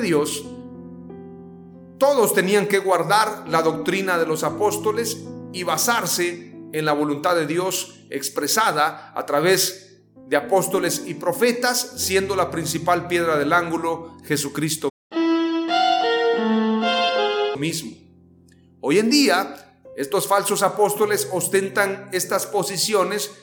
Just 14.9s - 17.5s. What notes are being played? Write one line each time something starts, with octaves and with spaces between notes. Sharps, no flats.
E4
F5 F#5
A#4
A3
C5 F5
G#4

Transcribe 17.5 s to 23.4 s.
mismo. Hoy en día, estos falsos apóstoles ostentan estas posiciones